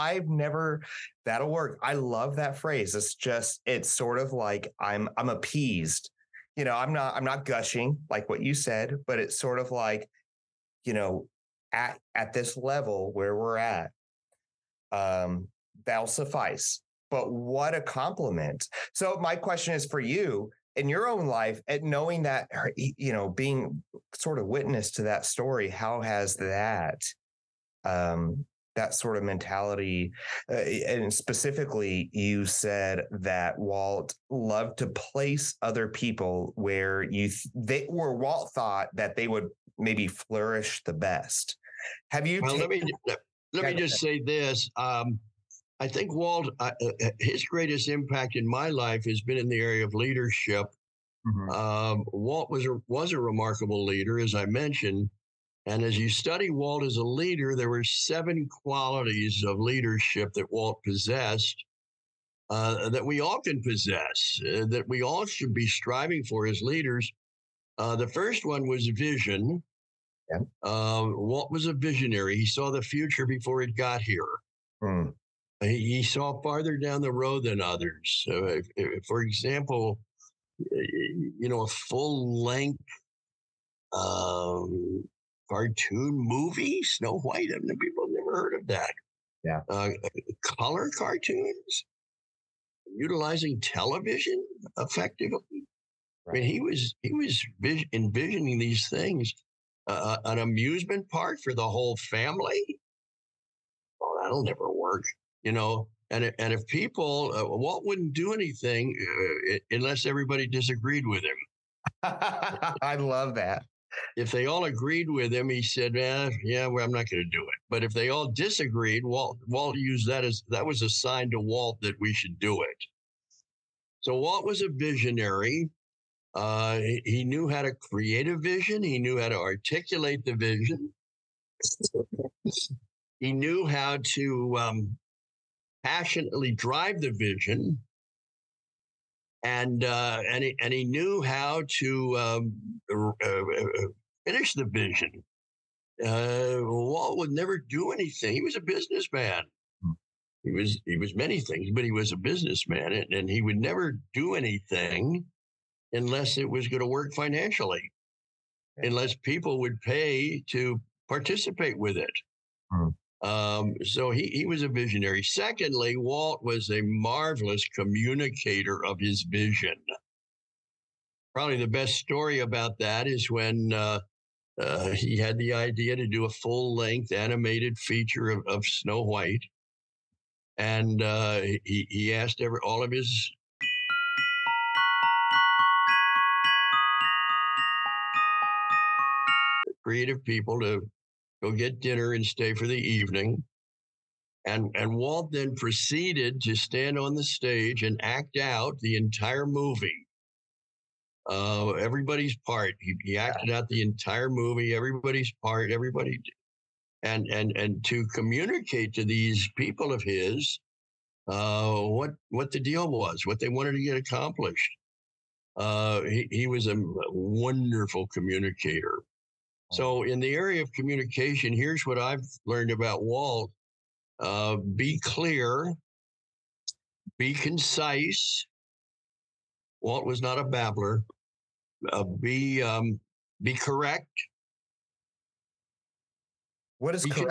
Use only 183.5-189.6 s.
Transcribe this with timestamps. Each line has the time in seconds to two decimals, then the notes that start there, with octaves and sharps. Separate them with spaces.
183.61 B6 D#7 F#7
183.90 F6
184.18 B6 D#7 F#7
184.47 A#5
184.75 C#6 F#6 B6 F#7
185.03 A#5
185.31 C#6 F#6 B6 F#7
185.59 C#6
185.87 G#6 B6 D#7 F#7
186.16 C#6
186.44 G#6 B6 D#7 F#7
186.73 D#6
187.01 A#6 F7
187.29 D#6
187.57 A#6 F7
187.86 G#5
188.14 D#6 A#6 D#7
188.42 G#5
188.70 D#6 A#6 D#7
188.99 C#6
189.27 F6 A#6 C#7 F7